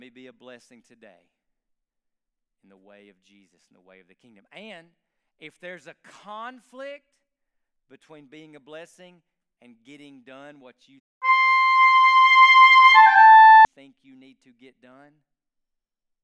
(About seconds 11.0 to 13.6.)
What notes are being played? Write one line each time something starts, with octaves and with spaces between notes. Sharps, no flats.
C6
A5
G5
A5